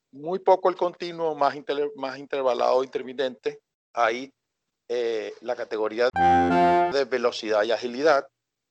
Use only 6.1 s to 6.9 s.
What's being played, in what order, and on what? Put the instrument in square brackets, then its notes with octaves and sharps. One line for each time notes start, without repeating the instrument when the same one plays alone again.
[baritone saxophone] F2 [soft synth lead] G5
[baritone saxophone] F3 [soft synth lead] F5